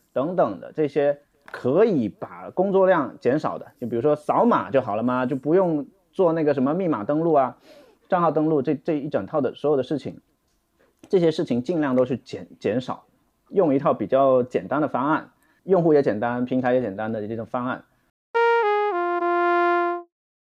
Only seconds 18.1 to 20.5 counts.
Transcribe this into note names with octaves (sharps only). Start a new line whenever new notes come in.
A#4
G#4
F4
F4